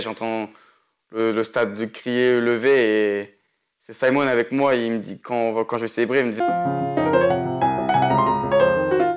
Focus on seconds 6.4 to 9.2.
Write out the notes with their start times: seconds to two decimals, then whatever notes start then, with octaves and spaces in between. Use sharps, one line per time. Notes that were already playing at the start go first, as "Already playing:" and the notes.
Already playing: F4
6.48 F3
6.65 C#3
6.81 C#3
6.97 F2 D#4
7.05 A#4
7.13 F3 C5
7.21 C#5
7.30 C3 F#5
7.45 C3
7.62 C2 G#5
7.78 C2
7.89 F#5
7.94 C3 G#5
8.02 F#5
8.10 C#2 A#5
8.18 C6
8.26 C#2 A#5
8.43 C#2
8.52 C#5
8.60 F2 C5
8.76 D#3
8.91 F#4
9.00 F4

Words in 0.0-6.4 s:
J'entends le, stade de crier, lever. Et c'est Simon avec moi, il me dit, quand, quand je vais célébrer, il me dit,